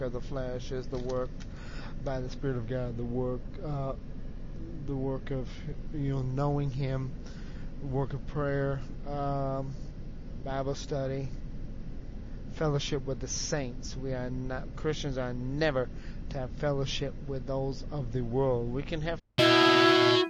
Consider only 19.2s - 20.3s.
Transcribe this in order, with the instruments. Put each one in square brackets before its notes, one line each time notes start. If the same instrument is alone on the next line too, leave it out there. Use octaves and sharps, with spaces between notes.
[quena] E4 [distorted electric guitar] F#4 D#5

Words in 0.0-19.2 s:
of the flesh, is the work by the Spirit of God, the work, uh, the work of you know knowing Him, work of prayer, um, Bible study, fellowship with the saints. We are not Christians are never to have fellowship with those of the world. We can have